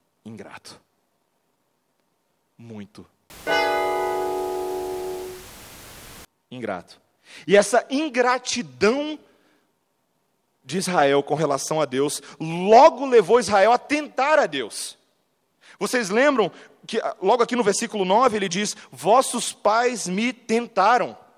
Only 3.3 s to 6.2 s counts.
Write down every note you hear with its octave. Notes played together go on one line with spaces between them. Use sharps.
D4 F#4 G#4 A#4 B4 E5 G#5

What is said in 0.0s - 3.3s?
ingrato. Muito